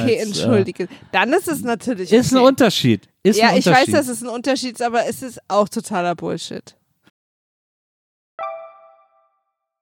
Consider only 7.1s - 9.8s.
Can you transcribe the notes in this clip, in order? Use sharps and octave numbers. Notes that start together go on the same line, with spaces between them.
E5 G5 D6